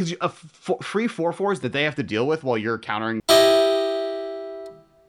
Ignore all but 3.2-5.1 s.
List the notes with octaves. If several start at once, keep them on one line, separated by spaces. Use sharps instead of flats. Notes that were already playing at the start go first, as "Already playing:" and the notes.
E4 G4 D#5